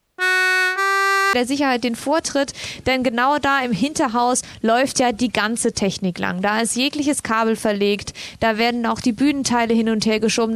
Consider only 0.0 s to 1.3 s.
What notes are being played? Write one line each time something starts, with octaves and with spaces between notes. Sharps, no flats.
F#4
G4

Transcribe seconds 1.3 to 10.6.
der Sicherheit den Vortritt. Denn genau da im Hinterhaus läuft ja die ganze Technik lang. Da ist jegliches Kabel verlegt. Da werden auch die Bühnenteile hin und her geschoben.